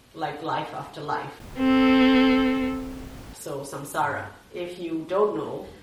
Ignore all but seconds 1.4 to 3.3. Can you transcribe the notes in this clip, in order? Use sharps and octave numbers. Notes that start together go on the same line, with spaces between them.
C4 A4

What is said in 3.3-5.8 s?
So samsara. If you don't know,